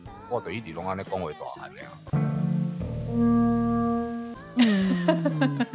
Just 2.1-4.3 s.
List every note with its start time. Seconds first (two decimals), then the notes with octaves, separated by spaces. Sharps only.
2.13 D3 F3 A3
2.80 D#1
3.08 A#3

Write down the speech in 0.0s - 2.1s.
我的一滴龙安的恭维多少呀？